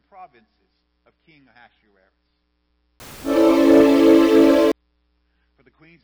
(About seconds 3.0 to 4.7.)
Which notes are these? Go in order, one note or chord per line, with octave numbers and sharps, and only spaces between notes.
C#4 E4 A4 C5 D5